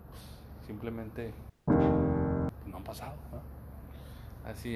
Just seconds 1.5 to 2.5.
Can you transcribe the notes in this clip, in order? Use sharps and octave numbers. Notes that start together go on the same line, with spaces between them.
F1 D#2 D#3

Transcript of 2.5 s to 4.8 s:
no han pasado? Así